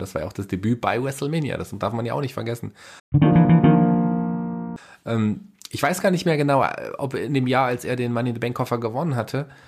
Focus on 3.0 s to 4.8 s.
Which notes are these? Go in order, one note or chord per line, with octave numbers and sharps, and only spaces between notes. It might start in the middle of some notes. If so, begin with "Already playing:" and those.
D3
D#3 F3 A#3 D4
E3
E3
D#3 F3 A#3 D4